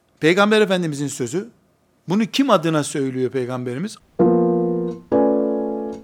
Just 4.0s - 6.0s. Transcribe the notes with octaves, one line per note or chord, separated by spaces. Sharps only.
F3 A#3 B3
A3 C#4 F4 B4 D5 G#5